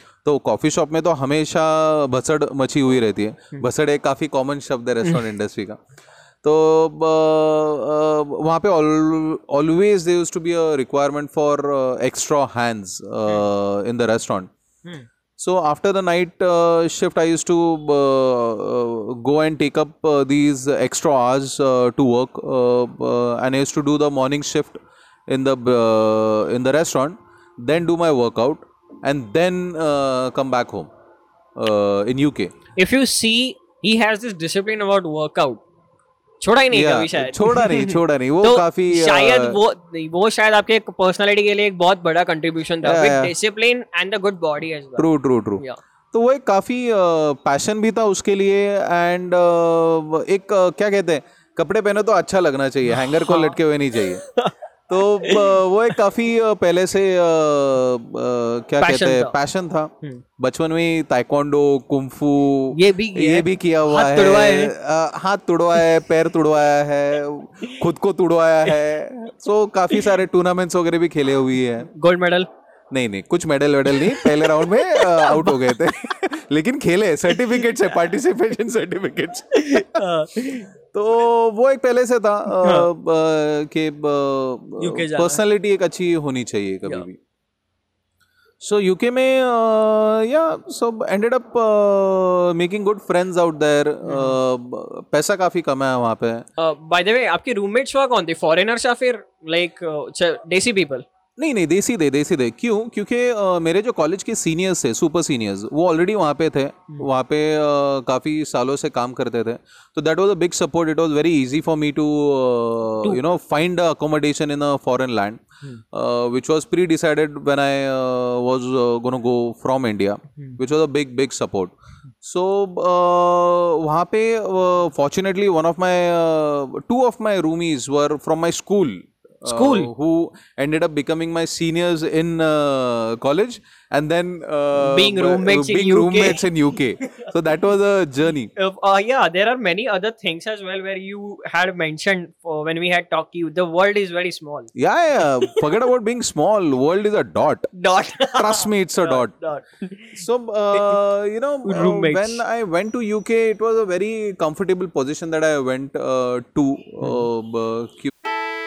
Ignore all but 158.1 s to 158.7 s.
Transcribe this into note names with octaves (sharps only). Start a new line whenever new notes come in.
E4 A4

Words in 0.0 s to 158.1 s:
तो कॉफ़ी शॉप में तो हमेशा भसड़ मची हुई रहती है। भसड़ एक काफ़ी कॉमन शब्द है रेस्टोरेंट इंडस्ट्री का। तो वहाँ पे always they used to be a requirement for extra hands in the restaurant So after the night uh, shift, I used to uh, uh go and take up uh, these extra hours uh, to work, uh, and I used to do the morning shift in the in the restaurant, then do my workout, and then come back home in UK. If you see, he has this discipline about workout. छोड़ा ही नहीं Yeah, कभी शायद। छोड़ा नहीं छोड़ा नहीं वो तो काफ़ी uh, शायद वो नहीं, वो शायद आपके पर्सनालिटी के लिए एक बहुत बड़ा कंट्रीब्यूशन था with discipline and the good body as well true true true तो वो एक काफ़ी पैशन भी था उसके लिए एंड एक uh, क्या कहते हैं कपड़े पहने तो अच्छा लगना चाहिए हैंगर को लटके हुए नहीं चाहिए। तो uh, वो एक काफ़ी uh, पहले से uh, uh, क्या कहते हैं? पैशन था। बचपन में ताइक्वांडो कुंफू ये भी ये भी किया हुआ हाथ है। हैं। हाथ तुड़वाया है पैर तुड़वाया है खुद को तुड़वाया है। सो काफ़ी सारे टूर्नामेंट्स वगैरह भी खेले हुई है। गोल्ड मेडल नहीं नहीं कुछ मेडल वेडल नहीं। पहले राउंड में आउट हो गए थे। लेकिन खेले सर्टिफिकेट से पार्टिसिपेशन सर्टिफिकेट्स तो वो एक पहले से था अ, कि है। पर्सनालिटी एक अच्छी होनी चाहिए कभी भी। सो यूके में या so ended up making good friends out there पैसा काफ़ी कम है वहाँ पे। बाय द वे आपके रूममेट्स वहाँ कौन थे? फॉरेनर्स या फिर लाइक देसी पीपल नहीं नहीं देसी दे देसी दे। क्यों? क्योंकि मेरे जो कॉलेज के सीनियर्स थे सुपर सीनियर्स वो ऑलरेडी वहाँ पे थे। वहाँ पे काफ़ी सालों से काम करते थे। तो that was a big support it was very easy for me to you know find accommodation in a foreign land which was predecided when I was gonna go from India which was a big big support so वहाँ पे fortunately one of my two of my roomies were from my school school, uh, who ended up becoming my seniors in uh, college, and then uh, being roommates being in roommates UK. in UK. so that was a journey. yeah, there are many other things as well where you had mentioned when we had talked. You the world is very small. Yeah, yeah. forget about being small. World is a dot. Dot. Trust me, it's a dot. dot. So you know, when I went to UK, it was a very comfortable position that I went uh, to uh, mm-hmm.